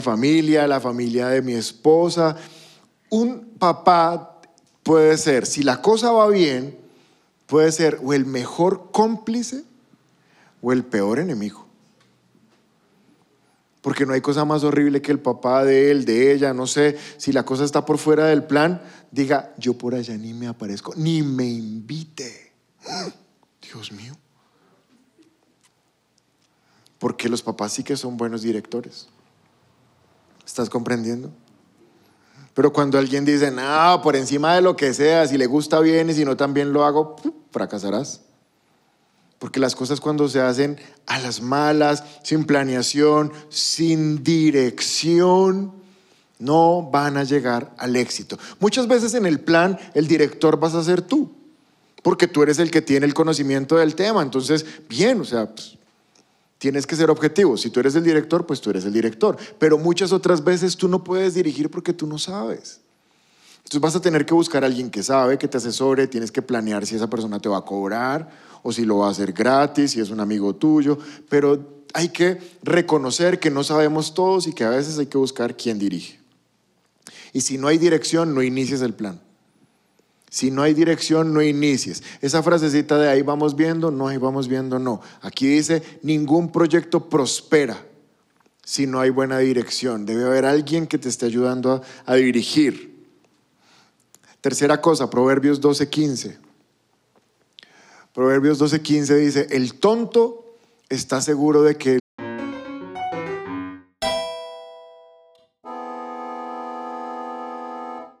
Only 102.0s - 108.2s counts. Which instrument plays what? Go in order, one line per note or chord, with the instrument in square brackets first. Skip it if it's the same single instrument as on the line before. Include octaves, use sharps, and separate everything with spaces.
[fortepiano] A#2
C#4
C5
C#4
F#3
F#5
E3
G4
F#2
[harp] B4 G5 [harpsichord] E5
[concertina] B3 C4 E4 G#4 A4